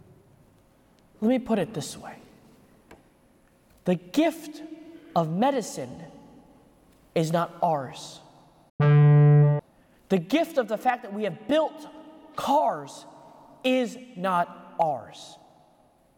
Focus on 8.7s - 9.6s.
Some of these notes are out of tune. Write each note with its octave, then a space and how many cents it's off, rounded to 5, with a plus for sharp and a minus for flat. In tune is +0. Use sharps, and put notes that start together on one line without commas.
D3 +0